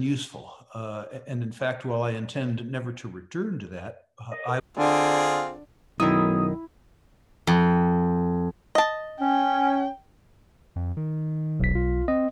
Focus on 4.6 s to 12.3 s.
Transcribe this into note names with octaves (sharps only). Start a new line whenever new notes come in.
D3 C4 F4 G#4
B1 F#2 D#3 E4 D#6
F2
D#5 A5
C#4 G5
F2
D#3
D#1 B1 B6
F4
C4 D#5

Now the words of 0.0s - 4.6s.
useful. Uh, and in fact, while I intend never to return to that, uh, I